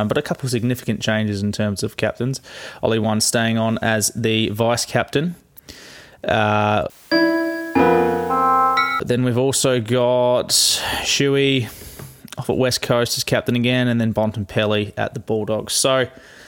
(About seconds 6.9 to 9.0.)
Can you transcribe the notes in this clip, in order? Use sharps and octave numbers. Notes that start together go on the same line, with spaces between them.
E4 D5 G#6
F2 B3 A#4 F5 G#5
C4
E6 F6 B6 C#7